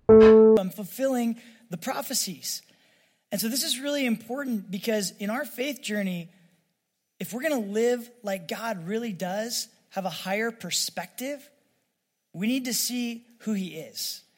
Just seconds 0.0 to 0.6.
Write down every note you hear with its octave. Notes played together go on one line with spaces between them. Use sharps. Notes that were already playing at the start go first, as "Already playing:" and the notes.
A3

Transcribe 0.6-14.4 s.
I'm fulfilling the prophecies. And so this is really important because in our faith journey, if we're going to live like God really does, have a higher perspective, we need to see who he is.